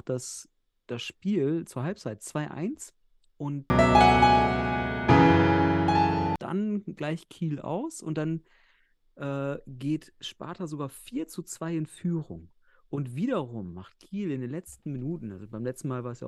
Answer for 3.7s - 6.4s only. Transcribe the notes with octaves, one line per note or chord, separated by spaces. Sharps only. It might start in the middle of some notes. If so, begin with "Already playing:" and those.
Already playing: C#2 B2 F#3 D6
E5
G#5
F#5
G#5
F#2 C#3 E3
G#5
A5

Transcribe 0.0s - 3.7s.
dass das Spiel zur Halbzeit 2-1 und